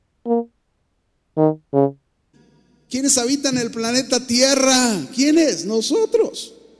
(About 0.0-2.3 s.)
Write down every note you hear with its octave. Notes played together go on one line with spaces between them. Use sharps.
A#3
D#3
C#3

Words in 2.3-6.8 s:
¿Quiénes habitan el planeta Tierra? ¿Quiénes? Nosotros,